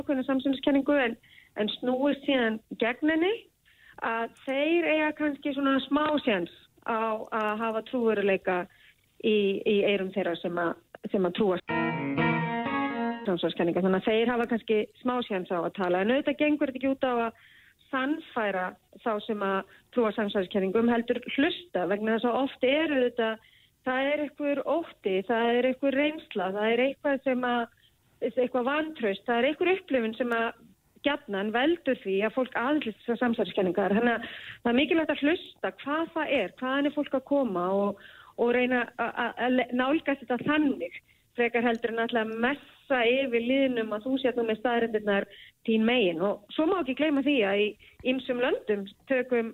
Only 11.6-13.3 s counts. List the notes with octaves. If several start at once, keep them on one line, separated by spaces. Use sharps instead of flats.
E3 A#3 E4 A#4
C#3
E3 A#3 E4 A#4
A#3
C#4 G#4 C#5
A#3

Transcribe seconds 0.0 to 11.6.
ákveðinu samsynnskenningu en, en snúist síðan gegninni að þeir eiga kannski svona smá séns á að hafa trúveruleika í, í eirum þeirra sem að, sem að trúa